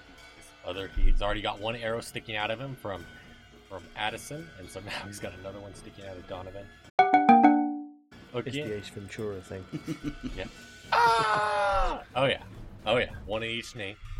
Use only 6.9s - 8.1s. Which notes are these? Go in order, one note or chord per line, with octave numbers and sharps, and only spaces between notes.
G4 F#5
D4 F#5
A#3 G5
D4 F#5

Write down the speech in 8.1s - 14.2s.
It's the Ace Ventura thing. Yeah. Ah! Oh yeah. Oh yeah. One in each knee.